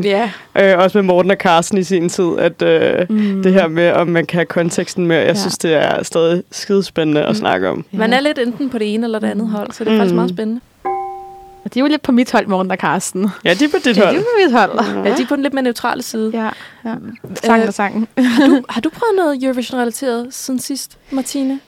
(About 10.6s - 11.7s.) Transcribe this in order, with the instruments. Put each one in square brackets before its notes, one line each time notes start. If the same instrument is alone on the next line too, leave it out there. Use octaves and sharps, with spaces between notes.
[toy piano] F#4 G5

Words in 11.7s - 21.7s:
Og de er jo lidt på mit hold, Morten og Karsten. Ja, de er på dit Ja, hold. de er på mit hold. Ja, de er på den lidt mere neutrale side. Ja, ja. Sangen Øh, og sangen. Har du, har du prøvet noget Eurovision-relateret siden sidst, Martine?